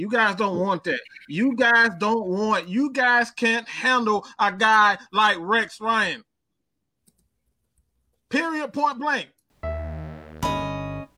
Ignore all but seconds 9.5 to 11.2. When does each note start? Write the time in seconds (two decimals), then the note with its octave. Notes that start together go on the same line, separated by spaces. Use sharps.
9.63 D#2 E5
10.43 G1 C#4 D#5 B5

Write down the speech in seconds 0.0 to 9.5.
You guys don't want that. You guys don't want. You guys can't handle a guy like Rex Ryan. Period. Point blank.